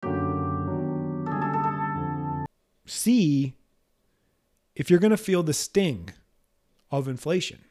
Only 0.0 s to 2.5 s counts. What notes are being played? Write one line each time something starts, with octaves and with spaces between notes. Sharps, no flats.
F#2 D3 F#3 A#3 G4
D#3 F#3 B3 D4
A4
D3 G3 A#3 C#4 G#4
A4
A4
A4
F2 D3 F3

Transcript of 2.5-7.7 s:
see if you're going to feel the sting of inflation.